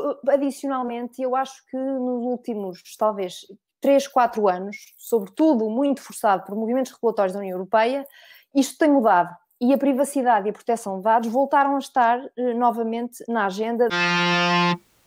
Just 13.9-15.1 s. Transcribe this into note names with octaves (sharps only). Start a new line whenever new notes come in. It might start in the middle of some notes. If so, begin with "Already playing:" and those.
Already playing: F3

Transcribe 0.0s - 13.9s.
adicionalmente, eu acho que nos últimos, talvez, 3, 4 anos, sobretudo muito forçado por movimentos regulatórios da União Europeia, isto tem mudado. E a privacidade e a proteção de dados voltaram a estar eh, novamente na agenda